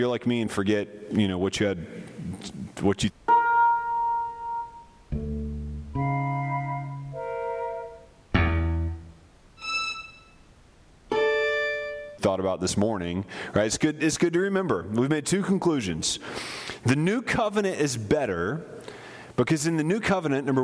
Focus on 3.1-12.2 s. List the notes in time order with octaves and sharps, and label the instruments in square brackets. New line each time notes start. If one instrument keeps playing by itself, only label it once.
[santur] A#4
[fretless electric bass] D2 A3
[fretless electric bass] C#3 [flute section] D#4 F5 B5
[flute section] A#4 C5 E5
[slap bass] E2
[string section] E6
[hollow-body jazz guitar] A4 [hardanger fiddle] D5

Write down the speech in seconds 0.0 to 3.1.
you're like me and forget, you know, what you had what you